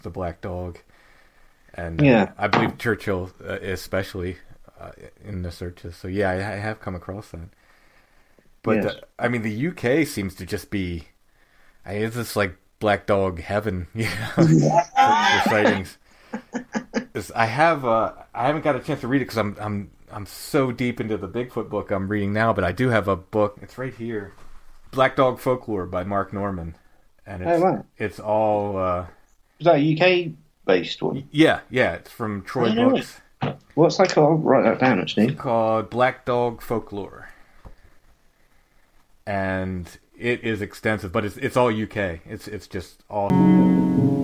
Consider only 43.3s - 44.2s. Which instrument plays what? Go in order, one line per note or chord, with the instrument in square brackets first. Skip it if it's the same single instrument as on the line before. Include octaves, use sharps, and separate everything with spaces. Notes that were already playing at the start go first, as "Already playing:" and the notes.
Already playing: [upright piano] C#3 C4 [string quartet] F#3
[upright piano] D#4
C4
C4
C#3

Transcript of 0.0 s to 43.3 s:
the black dog, and uh, Yeah. I believe Churchill uh, especially uh, in the searches. So yeah, I, I have come across that. But Yes. uh, I mean, the UK seems to just be I mean, it's just like black dog heaven, you know, for, sightings. I have uh, I haven't got a chance to read it because I'm I'm I'm so deep into the Bigfoot book I'm reading now, but I do have a book. It's right here, Black Dog Folklore by Mark Norman, and it's Oh, wow. it's all uh, Is that a UK based one? yeah yeah it's from Troy Books What's that called? I'll write that down actually. called Black Dog Folklore, and it is extensive, but it's it's all UK. It's it's just all